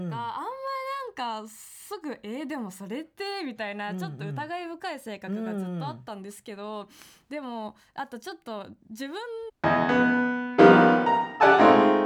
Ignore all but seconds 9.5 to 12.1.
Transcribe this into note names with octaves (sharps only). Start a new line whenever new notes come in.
E2 D#5
B3
D#3 F3 G3 A#3 B3 D#4
A#5
G4 D5 F#5 G#5 A5 E6
G#3 A3 C4 D#4 F4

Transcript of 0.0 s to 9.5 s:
あんまりなんかすぐ「えーでもそれって」みたいなうん。ちょっと疑い深い性格がずっとあったんですけど、でもあとちょっと自分